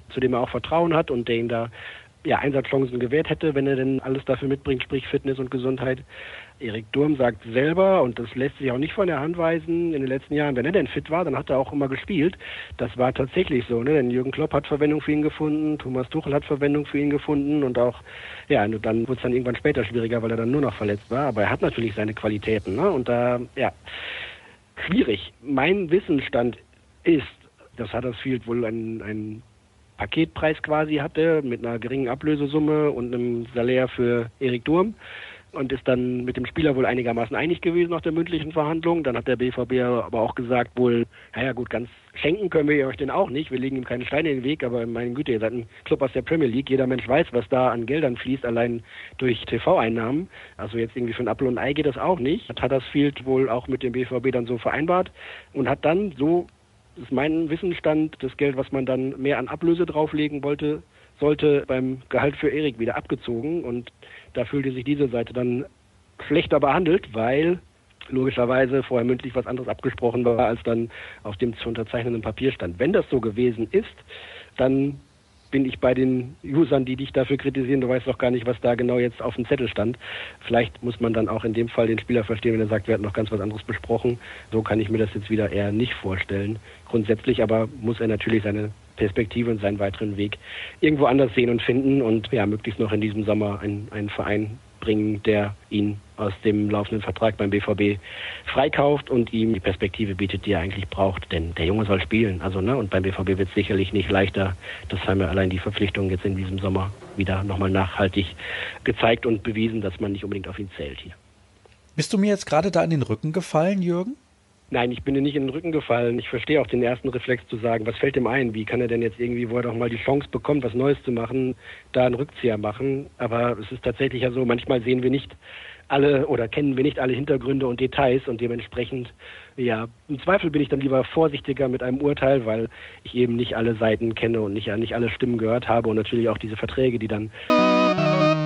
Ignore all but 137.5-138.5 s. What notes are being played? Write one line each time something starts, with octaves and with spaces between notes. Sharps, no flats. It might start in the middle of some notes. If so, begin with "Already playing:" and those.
Already playing: B3 D#4 D#5
F#3
D#3 E5
D#5
C#5
D#4 D#5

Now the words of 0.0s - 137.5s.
zu dem er auch Vertrauen hat und der ihn da ja, Einsatzchancen gewährt hätte, wenn er denn alles dafür mitbringt, sprich Fitness und Gesundheit. Erik Durm sagt selber, und das lässt sich auch nicht von der Hand weisen, in den letzten Jahren, wenn er denn fit war, dann hat er auch immer gespielt. Das war tatsächlich so, ne? Denn Jürgen Klopp hat Verwendung für ihn gefunden, Thomas Tuchel hat Verwendung für ihn gefunden und auch, ja, dann wurde es dann irgendwann später schwieriger, weil er dann nur noch verletzt war. Aber er hat natürlich seine Qualitäten, ne? Und da, ja, schwierig. Mein Wissensstand ist, dass Huddersfield wohl ein, ein Paketpreis quasi hatte mit einer geringen Ablösesumme und einem Salär für Erik Durm und ist dann mit dem Spieler wohl einigermaßen einig gewesen nach der mündlichen Verhandlung. Dann hat der BVB aber auch gesagt, wohl, naja gut, ganz schenken können wir euch den auch nicht. Wir legen ihm keine Steine in den Weg, aber meine Güte, ihr seid ein Club aus der Premier League. Jeder Mensch weiß, was da an Geldern fließt, allein durch TV-Einnahmen. Also jetzt irgendwie für ein Apfel und Ei geht das auch nicht. Hat das Field wohl auch mit dem BVB dann so vereinbart und hat dann so ist mein Wissensstand, das Geld, was man dann mehr an Ablöse drauflegen wollte, sollte beim Gehalt für Erik wieder abgezogen. Und da fühlte sich diese Seite dann schlechter behandelt, weil logischerweise vorher mündlich was anderes abgesprochen war, als dann auf dem zu unterzeichnenden Papier stand. Wenn das so gewesen ist, dann bin ich bei den Usern, die dich dafür kritisieren. Du weißt doch gar nicht, was da genau jetzt auf dem Zettel stand. Vielleicht muss man dann auch in dem Fall den Spieler verstehen, wenn er sagt, wir hatten noch ganz was anderes besprochen. So kann ich mir das jetzt wieder eher nicht vorstellen. Grundsätzlich aber muss er natürlich seine Perspektive und seinen weiteren Weg irgendwo anders sehen und finden und ja, möglichst noch in diesem Sommer einen, einen Verein bringen, der ihn aus dem laufenden Vertrag beim BVB freikauft und ihm die Perspektive bietet, die er eigentlich braucht. Denn der Junge soll spielen. Also, ne, und beim BVB wird es sicherlich nicht leichter. Das haben ja allein die Verpflichtungen jetzt in diesem Sommer wieder nochmal nachhaltig gezeigt und bewiesen, dass man nicht unbedingt auf ihn zählt hier. Bist du mir jetzt gerade da in den Rücken gefallen, Jürgen? Nein, ich bin dir nicht in den Rücken gefallen. Ich verstehe auch den ersten Reflex zu sagen, was fällt ihm ein? Wie kann er denn jetzt irgendwie, wo er doch mal die Chance bekommt, was Neues zu machen, da einen Rückzieher machen? Aber es ist tatsächlich ja so, manchmal sehen wir nicht alle oder kennen wir nicht alle Hintergründe und Details und dementsprechend, ja, im Zweifel bin ich dann lieber vorsichtiger mit einem Urteil, weil ich eben nicht alle Seiten kenne und nicht, nicht alle Stimmen gehört habe und natürlich auch diese Verträge, die dann